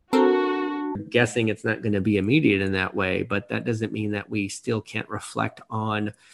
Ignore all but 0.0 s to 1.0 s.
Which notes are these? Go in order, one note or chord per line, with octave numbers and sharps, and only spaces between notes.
C4 D4 F#4 A4 A#4